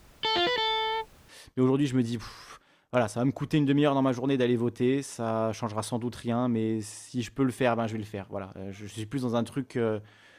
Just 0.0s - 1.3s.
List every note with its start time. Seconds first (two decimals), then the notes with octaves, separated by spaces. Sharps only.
0.25 A4
0.36 F4
0.47 B4
0.58 A4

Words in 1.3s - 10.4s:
Mais aujourd'hui, je me dis, voilà, ça va me coûter une demi-heure dans ma journée d'aller voter, ça changera sans doute rien, mais si je peux le faire, ben je vais le faire. Voilà, euh, je suis plus dans un truc euh,